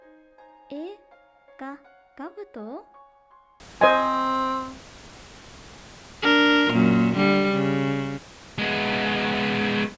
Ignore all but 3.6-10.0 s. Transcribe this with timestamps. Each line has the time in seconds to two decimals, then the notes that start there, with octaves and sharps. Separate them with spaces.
3.81 C4 C5 D#5 G#5
6.22 D4 A#4
6.71 F#2 A#2
7.16 D3 G3
7.53 C#3
8.58 G#3 B3